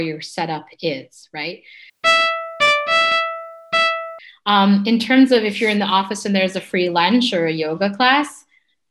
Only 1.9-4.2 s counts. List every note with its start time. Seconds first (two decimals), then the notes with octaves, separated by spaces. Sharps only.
2.05 E5
2.61 D5
2.89 E5
3.73 E5